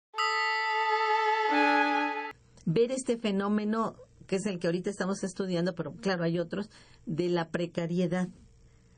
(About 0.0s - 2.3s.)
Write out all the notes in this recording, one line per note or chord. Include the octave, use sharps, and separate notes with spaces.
A4 D#6 E6 B6
D4 G#5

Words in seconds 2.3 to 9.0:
ver este fenómeno, que es el que ahorita estamos estudiando, pero claro, hay otros, de la precariedad